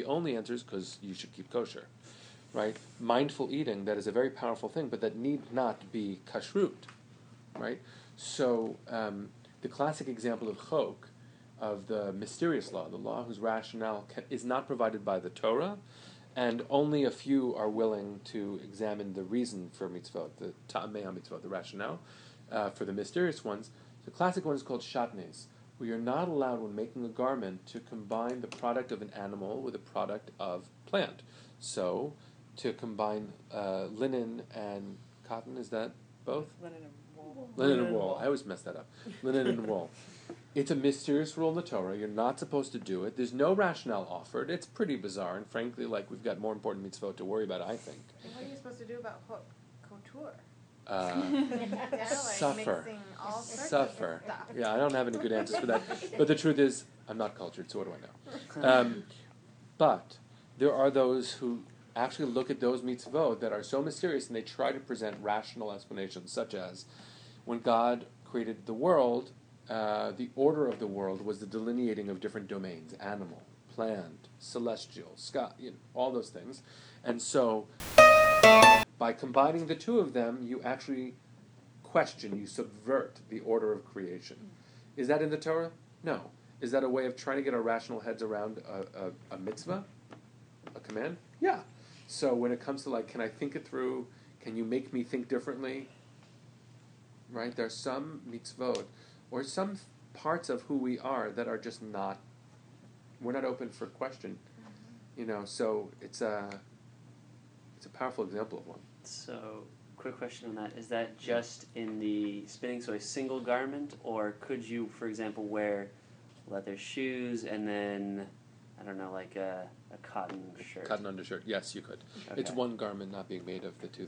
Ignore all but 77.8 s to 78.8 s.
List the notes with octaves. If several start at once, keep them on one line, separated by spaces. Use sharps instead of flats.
D#5
A3
A5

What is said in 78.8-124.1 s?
by combining the two of them, you actually question, you subvert the order of creation. Is that in the Torah? No. Is that a way of trying to get our rational heads around a, a, a mitzvah? A command? Yeah. So when it comes to like, can I think it through? Can you make me think differently? Right? There's some mitzvot or some parts of who we are that are just not, we're not open for question. Mm-hmm. You know, so it's a, it's a powerful example of one. So, quick question on that: Is that just in the spinning, so a single garment, or could you, for example, wear leather shoes and then I don't know, like a, a cotton shirt? Cotton undershirt. Yes, you could. It's one garment not being made of the two